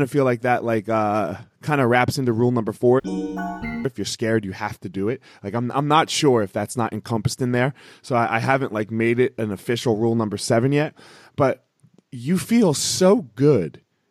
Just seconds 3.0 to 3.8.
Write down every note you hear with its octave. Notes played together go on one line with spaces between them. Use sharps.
F#3 D4 D#4 F#4 A#4
F5 G#5 A5 C#6 F#6
G1 D#3 A#3 F6 B6 C7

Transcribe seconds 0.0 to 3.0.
of feel like that like uh kind of wraps into rule number four.